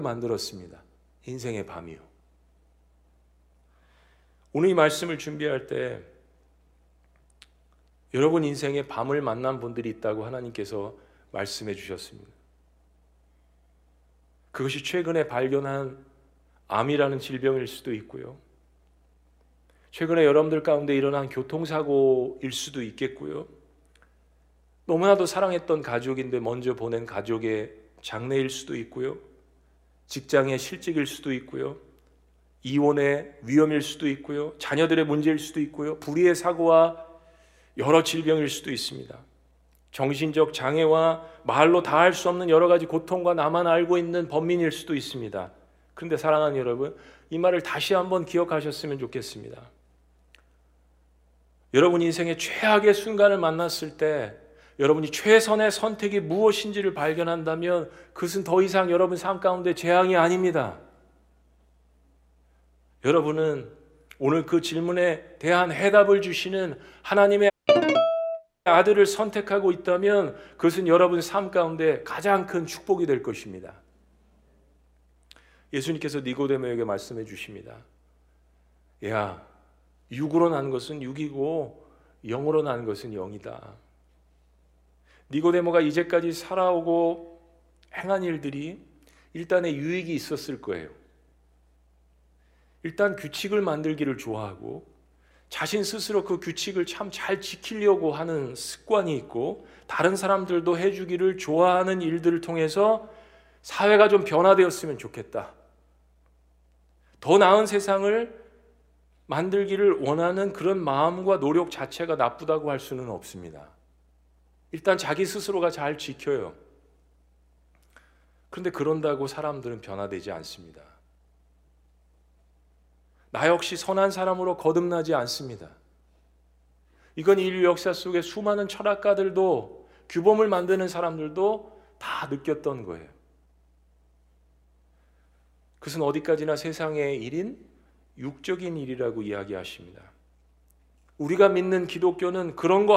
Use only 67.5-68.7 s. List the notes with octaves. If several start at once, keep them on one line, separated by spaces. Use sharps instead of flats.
D5
F4
D#4
C#5
E5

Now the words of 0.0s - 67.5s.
만들었습니다. 인생의 밤이요. 오늘 이 말씀을 준비할 때 여러분 인생의 밤을 만난 분들이 있다고 하나님께서 말씀해 주셨습니다. 그것이 최근에 발견한 암이라는 질병일 수도 있고요. 최근에 여러분들 가운데 일어난 교통사고일 수도 있겠고요. 너무나도 사랑했던 가족인데 먼저 보낸 가족의 장례일 수도 있고요. 직장의 실직일 수도 있고요. 이혼의 위험일 수도 있고요. 자녀들의 문제일 수도 있고요. 불의의 사고와 여러 질병일 수도 있습니다. 정신적 장애와 말로 다할수 없는 여러 가지 고통과 나만 알고 있는 범민일 수도 있습니다. 그런데 사랑하는 여러분, 이 말을 다시 한번 기억하셨으면 좋겠습니다. 여러분 인생의 최악의 순간을 만났을 때 여러분이 최선의 선택이 무엇인지를 발견한다면 그것은 더 이상 여러분 삶 가운데 재앙이 아닙니다. 여러분은 오늘 그 질문에 대한 해답을 주시는 하나님의